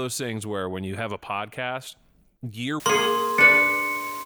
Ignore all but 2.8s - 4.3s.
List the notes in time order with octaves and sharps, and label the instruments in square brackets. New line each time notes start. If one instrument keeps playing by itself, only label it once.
[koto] A#3 G#4 [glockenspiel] C6
[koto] D4 B4 [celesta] C#7